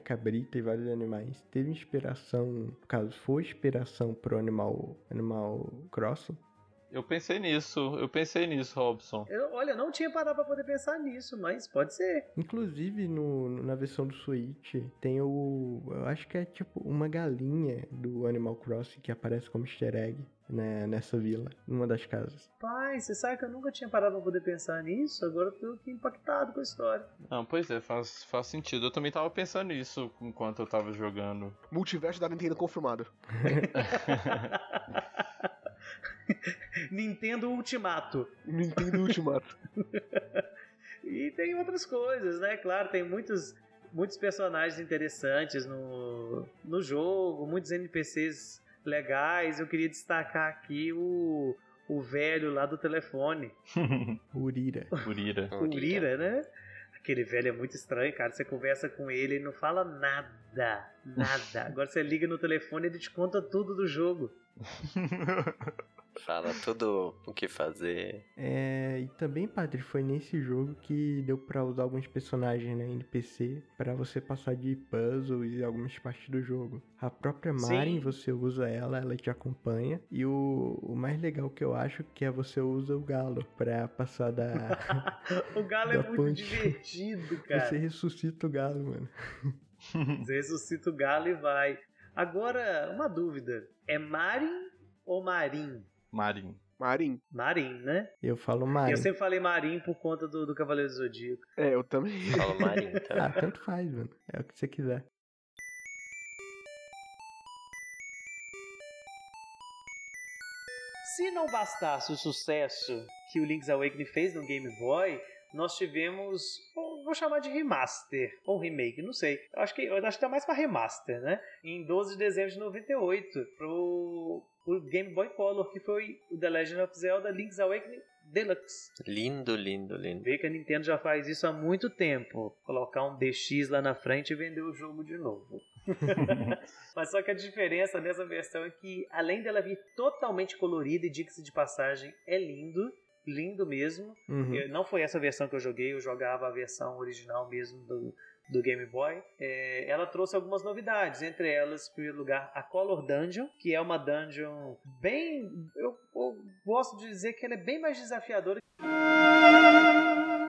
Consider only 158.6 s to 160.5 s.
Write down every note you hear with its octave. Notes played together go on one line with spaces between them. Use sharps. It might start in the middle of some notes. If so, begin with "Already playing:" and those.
D#4 F5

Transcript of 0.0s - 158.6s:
a cabrita e vários animais, teve inspiração, no caso, foi inspiração pro Animal, Animal Crossing? Eu pensei nisso, eu pensei nisso, Robson. Eu, olha, não tinha parado pra poder pensar nisso, mas pode ser. Inclusive no, na versão do Switch tem o. Eu acho que é tipo uma galinha do Animal Crossing que aparece como easter egg né, nessa vila, numa das casas. Pai, você sabe que eu nunca tinha parado pra poder pensar nisso, agora eu tô aqui impactado com a história. Não, pois é, faz, faz sentido. Eu também tava pensando nisso enquanto eu tava jogando. Multiverso da Nintendo confirmado. Nintendo Ultimato. Nintendo Ultimato. E tem outras coisas, né? Claro, tem muitos, muitos personagens interessantes no, no jogo, muitos NPCs legais. Eu queria destacar aqui o, o velho lá do telefone, Urira. Urira. Urira, né? Aquele velho é muito estranho, cara. Você conversa com ele e não fala nada. Nada. Agora você liga no telefone e ele te conta tudo do jogo. Fala tudo o que fazer. É, e também, padre, foi nesse jogo que deu pra usar alguns personagens né, NPC pra você passar de puzzles e algumas partes do jogo. A própria Marin, Sim. você usa ela, ela te acompanha. E o, o mais legal que eu acho que é você usa o galo pra passar da. O galo é Da muito ponte. divertido, cara. você ressuscita o galo, mano. Você ressuscita o galo e vai. Agora, uma dúvida. É Marin ou Marim? Marin. Marim. Marim, né? Eu falo Marin. Eu sempre falei Marim por conta do, do Cavaleiro do Zodíaco. É, eu também. Fala Marinho, tá? Ah, tanto faz, mano. É o que você quiser. Se não bastasse o sucesso que o Link's Awakening fez no Game Boy, nós tivemos, vou vou chamar de remaster ou remake, não sei. Eu acho que eu acho que tá mais para remaster, né? Em 12 de dezembro de 98 pro, pro Game Boy Color, que foi o The Legend of Zelda Link's Awakening Deluxe. Lindo, lindo, lindo. Vê que a Nintendo já faz isso há muito tempo. Colocar um DX lá na frente e vender o jogo de novo. Mas só que a diferença dessa versão é que, além dela vir totalmente colorida e diga-se de passagem, é lindo. Lindo mesmo. Uhum. Eu- não foi essa versão que eu joguei, eu jogava a versão original mesmo do, do Game Boy. É, ela trouxe algumas novidades, entre elas, em primeiro lugar, a Color Dungeon, que é uma dungeon bem. Eu, eu gosto de dizer que ela é bem mais desafiadora